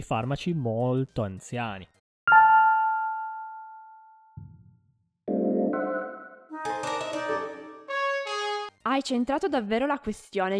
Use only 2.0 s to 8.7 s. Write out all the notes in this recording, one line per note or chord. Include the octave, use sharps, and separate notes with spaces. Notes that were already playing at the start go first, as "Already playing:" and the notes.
A5 F6
G3 A3 C4 D4 D#4 F4
C5 E5 F#5
D#4
A4 C5 G#5
D4 A#4
D#5 E5
D#4 D5
C#4 G4 A4
C#5
G#4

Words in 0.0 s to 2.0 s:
farmaci molto anziani.